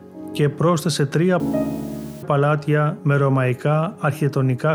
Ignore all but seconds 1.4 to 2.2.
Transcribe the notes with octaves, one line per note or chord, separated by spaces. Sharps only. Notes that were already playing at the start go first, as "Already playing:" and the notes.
Already playing: D2 C#3 E3 A3
D#5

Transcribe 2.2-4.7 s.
παλάτια με ρωμαϊκά αρχιτεκτονικά